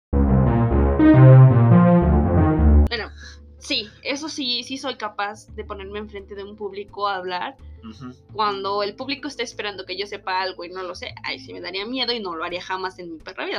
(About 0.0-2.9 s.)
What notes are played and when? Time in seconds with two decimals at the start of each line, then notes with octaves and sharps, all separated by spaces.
0.13 C#2
0.28 C2
0.46 A#2
0.71 C#2
0.99 D#4
1.14 C3
1.50 A#2
1.71 F3
2.02 D2
2.25 F2
2.37 D#3
2.59 D2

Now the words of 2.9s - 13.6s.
Bueno, sí, eso sí, sí soy capaz de ponerme enfrente de un público a hablar. Cuando el público está esperando que yo sepa algo y no lo sé, ahí sí me daría miedo y no lo haría jamás en mi perra vida.